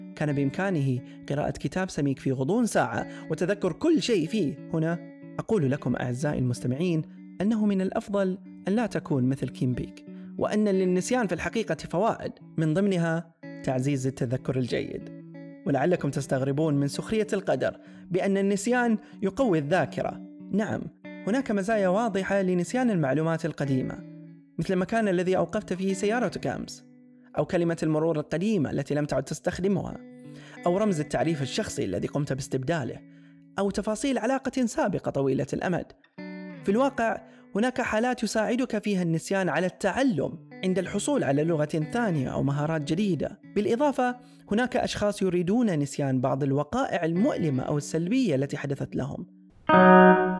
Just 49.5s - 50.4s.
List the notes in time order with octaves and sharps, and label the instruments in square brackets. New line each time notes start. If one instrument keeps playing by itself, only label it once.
[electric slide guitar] F#3 D#4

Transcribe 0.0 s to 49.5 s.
كان بإمكانه قراءة كتاب سميك في غضون ساعة وتذكر كل شيء فيه. هنا أقول لكم أعزائي المستمعين أنه من الأفضل أن لا تكون مثل كيم بيك وأن للنسيان في الحقيقة فوائد من ضمنها تعزيز التذكر الجيد ولعلكم تستغربون من سخرية القدر بأن النسيان يقوي الذاكرة. نعم، هناك مزايا واضحة لنسيان المعلومات القديمة، مثل المكان الذي أوقفت فيه سيارتك أمس، أو كلمة المرور القديمة التي لم تعد تستخدمها، أو رمز التعريف الشخصي الذي قمت باستبداله، أو تفاصيل علاقة سابقة طويلة الأمد. في الواقع هناك حالات يساعدك فيها النسيان على التعلم عند الحصول على لغة ثانية أو مهارات جديدة. بالإضافة هناك أشخاص يريدون نسيان بعض الوقائع المؤلمة أو السلبية التي حدثت لهم،